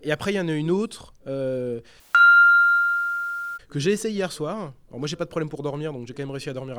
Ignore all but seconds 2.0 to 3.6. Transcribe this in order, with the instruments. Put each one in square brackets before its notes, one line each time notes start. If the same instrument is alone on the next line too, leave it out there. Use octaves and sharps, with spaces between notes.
[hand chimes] F6